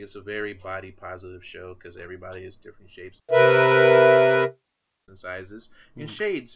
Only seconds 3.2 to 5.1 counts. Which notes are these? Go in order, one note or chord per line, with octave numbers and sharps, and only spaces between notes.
C3 A#4 B4 E5